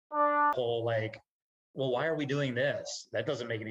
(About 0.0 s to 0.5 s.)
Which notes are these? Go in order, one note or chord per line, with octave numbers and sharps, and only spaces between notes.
D4